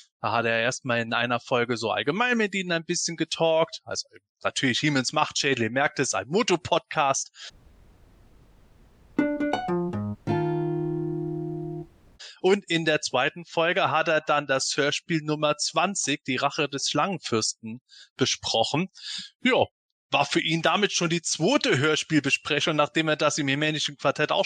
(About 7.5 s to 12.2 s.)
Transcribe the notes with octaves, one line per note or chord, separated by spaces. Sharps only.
D4
D4
F#5
F3
G#2
D#3 F4 A5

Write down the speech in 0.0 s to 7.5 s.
Da hat er erstmal in einer Folge so allgemein mit ihnen ein bisschen getalkt. Also natürlich He-Mans Machtschädel, ihr merkt es, ein Moto-Podcast.